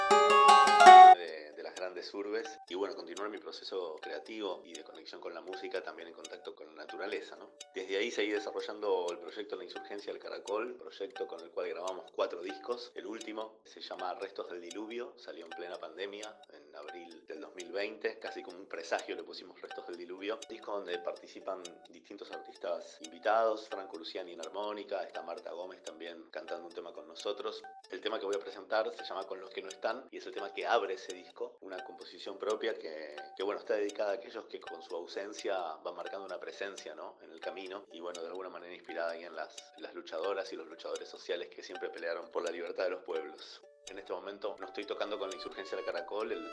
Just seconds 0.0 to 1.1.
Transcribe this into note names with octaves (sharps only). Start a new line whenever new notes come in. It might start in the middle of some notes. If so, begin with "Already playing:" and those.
Already playing: D5 G5
G#4
C#5
G#4 G5
G#4
F5
F#4 F#5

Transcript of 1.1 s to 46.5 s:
de, de, las grandes urbes y bueno, continuar mi proceso creativo y de conexión con la música, también en contacto con la naturaleza. ¿no? Desde ahí seguí desarrollando el proyecto La Insurgencia del Caracol, proyecto con el cual grabamos cuatro discos. El último se llama Restos del Diluvio, salió en plena pandemia, en abril del 2020, casi como un presagio le pusimos Restos del Diluvio. Disco donde participan distintos artistas invitados, Franco Luciani en armónica, está Marta Gómez también cantando un tema con nosotros. El tema que voy a presentar se llama Con los que no están y es el tema que abre ese disco, una composición propia que, que bueno, está dedicada a aquellos que con su ausencia van marcando una presencia ¿no? en el camino y bueno, de alguna manera inspirada ahí en las, las luchadoras y los luchadores sociales que siempre pelearon por la libertad de los pueblos. En este momento no estoy tocando con la insurgencia del Caracol, el